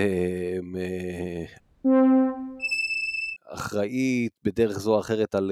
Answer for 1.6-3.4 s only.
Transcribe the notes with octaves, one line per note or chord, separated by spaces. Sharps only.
C4
E7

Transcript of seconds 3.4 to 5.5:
אחראית בדרך זו או אחרת על